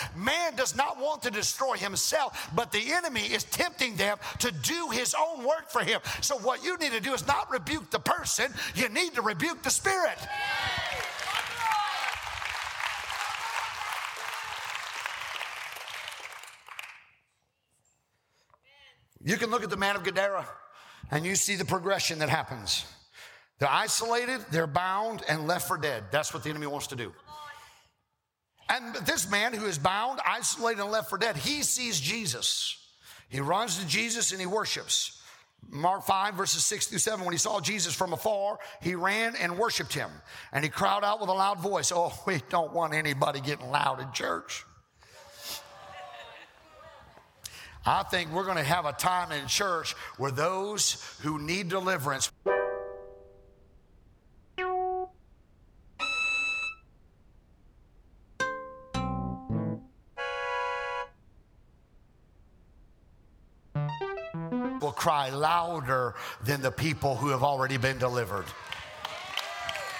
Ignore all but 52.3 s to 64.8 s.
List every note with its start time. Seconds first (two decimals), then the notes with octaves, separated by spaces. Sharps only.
52.46 F#4 G4 B4 D5 D#5 G5
54.58 F#4
55.99 E6
58.40 C5
58.94 B1 C4
59.49 A2 D#3 E3
60.18 B4 C#5 F5 G#5 B5
63.75 D3
63.89 A#5
64.01 G4
64.17 E5
64.34 E3
64.52 B3
64.64 C4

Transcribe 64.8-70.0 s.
will cry louder than the people who have already been delivered.